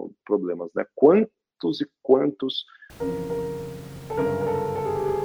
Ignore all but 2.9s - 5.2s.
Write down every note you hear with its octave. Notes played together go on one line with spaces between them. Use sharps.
F#1 F2 C#3 E3 A#4
A#4
A4
G1 F#2 C#3 A#4
A#4
A4
A4
G#4
G4
G#4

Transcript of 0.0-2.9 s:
problemas, né? Quantos e quantos